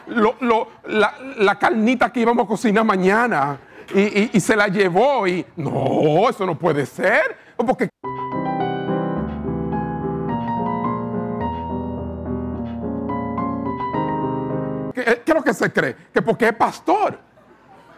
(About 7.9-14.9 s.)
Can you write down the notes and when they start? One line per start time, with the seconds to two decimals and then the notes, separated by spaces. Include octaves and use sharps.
8.03 C3 B5
8.18 B5
8.32 E3 G3 C4 D#4 B5
8.45 G5
8.59 C3 F#5
8.87 E3 G3 C4 D#4
9.16 D2
9.44 C3 E3
9.72 D2 G#5
10.01 C3 E3
10.28 A#2 A#5
10.48 A#5
10.57 F3 G#3
10.66 B5
10.84 A#2 C6
11.13 F3 G#3
11.40 E2 A#5
11.70 B2 G3
11.98 E2
12.25 B2 G3
12.54 A#2
12.81 F3 G#3 C#4
13.09 A#2 B5
13.37 F3 G#3 C#4 C6
13.66 C3 B5
13.80 B5
13.93 D#3 G#3 C4 D#4 A#5
14.08 A#5
14.22 C3
14.50 D#3 G#3 C4 D#4